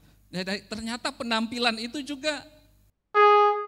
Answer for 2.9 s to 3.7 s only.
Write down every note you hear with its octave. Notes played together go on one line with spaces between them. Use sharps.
G#4